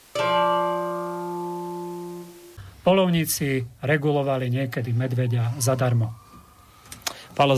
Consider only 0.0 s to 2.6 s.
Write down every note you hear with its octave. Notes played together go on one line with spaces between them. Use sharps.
F3 D5